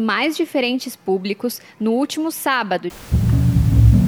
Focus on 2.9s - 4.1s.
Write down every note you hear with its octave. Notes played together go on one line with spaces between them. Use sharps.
D2 G2 A#2 F3
B2 F3 C#4
A1 D2
C2 A2 C#4
A#2 D3 F#3 A#3